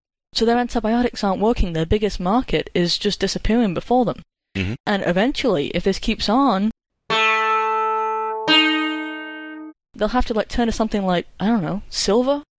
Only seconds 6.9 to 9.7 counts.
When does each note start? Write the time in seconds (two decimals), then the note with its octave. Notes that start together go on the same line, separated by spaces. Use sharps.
7.10 A3
8.48 D#4